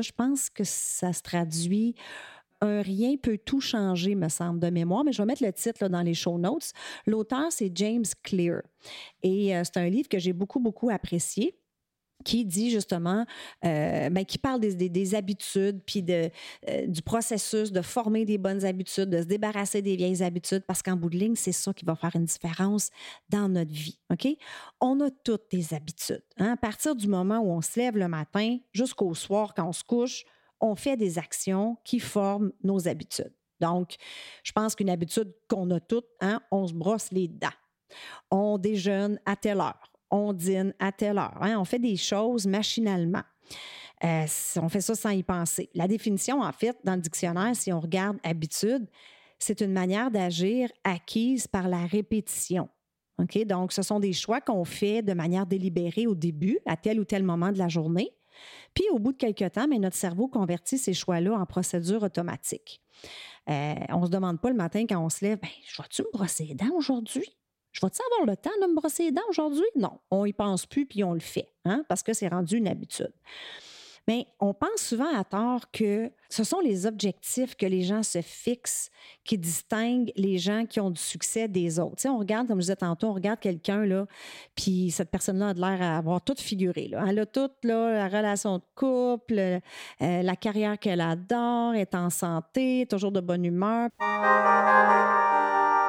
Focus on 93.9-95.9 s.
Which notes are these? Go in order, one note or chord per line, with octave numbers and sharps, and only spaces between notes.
G#3 A#5 D6
G4 C5 D#5
G#3 A#4 D5
G#3 G#4 C5
G4 A#4 D5
G4
D4
G4